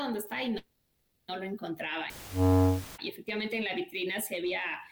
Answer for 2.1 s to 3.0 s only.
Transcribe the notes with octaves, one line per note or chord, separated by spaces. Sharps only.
F#2